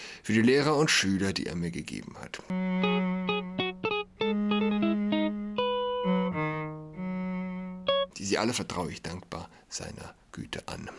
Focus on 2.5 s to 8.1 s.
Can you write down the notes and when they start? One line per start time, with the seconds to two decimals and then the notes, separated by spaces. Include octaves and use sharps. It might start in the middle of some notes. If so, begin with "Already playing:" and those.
Already playing: F#3
2.83 G#4
3.29 G#4
3.60 F#4
3.85 A4
3.91 G#4
4.21 G#3 A4
4.51 G#4
4.61 A4
4.71 G#4
4.82 E4
5.12 D#4
5.58 B4
6.04 F#3
6.34 D#3
6.96 F#3
7.88 C#5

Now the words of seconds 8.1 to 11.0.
Diese alle vertraue ich dankbar seiner Güte an.